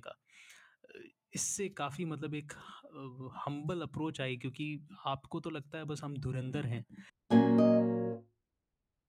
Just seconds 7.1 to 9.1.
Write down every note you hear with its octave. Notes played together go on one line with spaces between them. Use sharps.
A#2 F#3 A#3 C#4 G#5
D#5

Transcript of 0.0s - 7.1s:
का इससे काफ़ी मतलब एक हम्बल अप्रोच आई क्योंकि आपको तो लगता है बस हम धुरंधर हैं